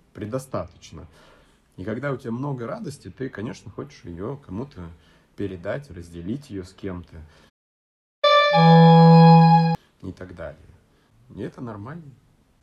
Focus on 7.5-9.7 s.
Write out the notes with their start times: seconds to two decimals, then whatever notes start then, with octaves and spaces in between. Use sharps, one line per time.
8.24 D5
8.54 E3 G#5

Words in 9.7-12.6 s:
и так далее. И это нормально.